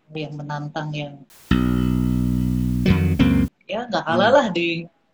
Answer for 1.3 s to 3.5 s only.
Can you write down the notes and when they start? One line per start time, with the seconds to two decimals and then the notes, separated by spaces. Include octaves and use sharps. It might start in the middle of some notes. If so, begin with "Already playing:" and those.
1.51 B1
2.86 F2 D#3 F#3
3.19 C#2 F#2 A#3 C4